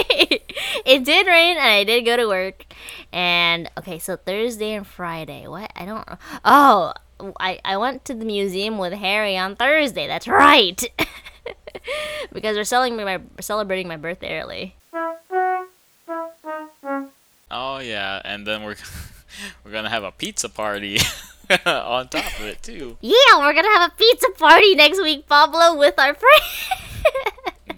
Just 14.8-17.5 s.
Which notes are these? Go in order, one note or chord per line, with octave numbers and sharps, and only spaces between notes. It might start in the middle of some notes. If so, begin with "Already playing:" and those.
E4
F#4
E4
D#4
C#4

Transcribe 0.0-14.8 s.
it did rain, and I did go to work. And okay, so Thursday and Friday. What? I don't. Oh, I I went to the museum with Harry on Thursday. That's right. because we're celebrating my we're celebrating my birthday early.